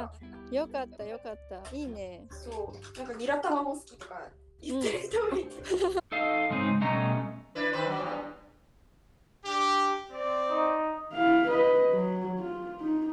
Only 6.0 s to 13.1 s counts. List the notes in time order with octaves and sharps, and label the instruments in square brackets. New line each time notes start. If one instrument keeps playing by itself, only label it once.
[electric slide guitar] D#4 A4 D#5 F5
G#2 C#3 G#3 C4 D#4
B2 G3 A3 C#4 D#5 A#5
[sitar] D4 E4 B4
D#3 B4 C5
F#3
E2 G2
[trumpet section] D4 G4
C4 D5
[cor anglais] D#4
[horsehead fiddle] E4 F5
B4 D#5
F#3
F4
D#4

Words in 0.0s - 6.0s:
あよかったよかった。いいね。そうなんかニラ玉も好きとか言ってる人もいて、